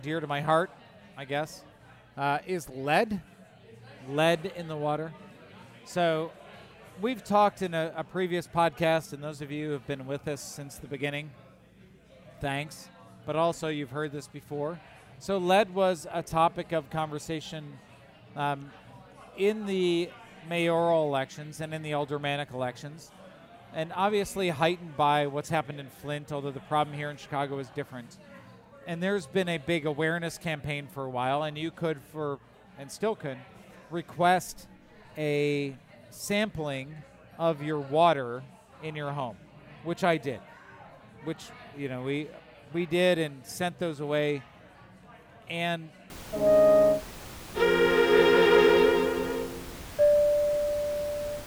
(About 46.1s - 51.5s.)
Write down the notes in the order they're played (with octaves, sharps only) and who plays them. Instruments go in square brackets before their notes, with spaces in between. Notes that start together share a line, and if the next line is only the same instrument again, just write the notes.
[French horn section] D3 G#3 C#4 D#5
[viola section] F3 C4 G#4 A#4
[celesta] D5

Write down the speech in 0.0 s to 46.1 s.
dear to my heart, I guess, uh, is lead. Lead in the water. So we've talked in a, a previous podcast, and those of you who have been with us since the beginning, thanks. But also, you've heard this before. So, lead was a topic of conversation um, in the mayoral elections and in the aldermanic elections and obviously heightened by what's happened in Flint, although the problem here in Chicago is different. And there's been a big awareness campaign for a while, and you could, for and still could, request a sampling of your water in your home, which I did. Which you know we we did and sent those away, and